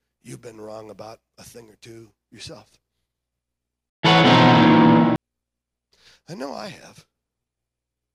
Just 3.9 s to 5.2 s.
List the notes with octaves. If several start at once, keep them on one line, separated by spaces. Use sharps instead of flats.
E3 A4 B4 C#5 F#5
B2 F3 C4 D#4 F4
A#2 D#3 E3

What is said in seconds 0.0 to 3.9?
you've been wrong about a thing or two yourself.